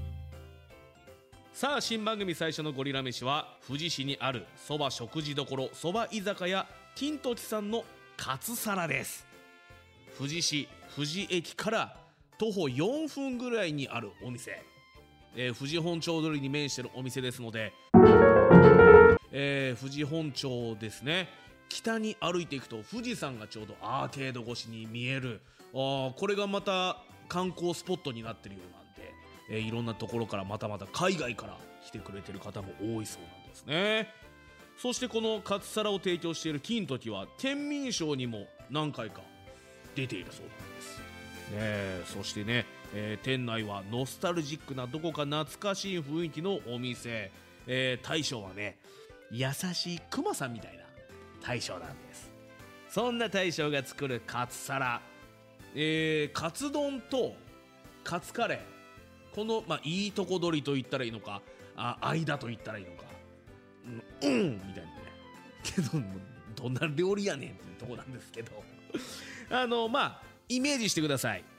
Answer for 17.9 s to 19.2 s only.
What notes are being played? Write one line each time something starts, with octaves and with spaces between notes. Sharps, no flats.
A2 F#3 F#4
A4
A#4
C#5
C5
F#2 C#3 F3 A#4
A4
A#4
A4
A#4